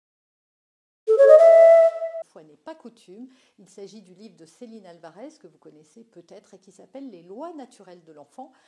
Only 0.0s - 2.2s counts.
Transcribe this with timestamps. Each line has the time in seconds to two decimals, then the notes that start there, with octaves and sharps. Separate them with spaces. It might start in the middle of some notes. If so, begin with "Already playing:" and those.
1.08 A4
1.18 C#5
1.28 D#5
1.39 E5